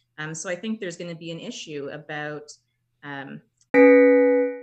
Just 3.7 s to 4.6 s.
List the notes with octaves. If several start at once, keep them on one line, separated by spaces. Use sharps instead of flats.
C#4 B4 A#6 B6 C#7 D7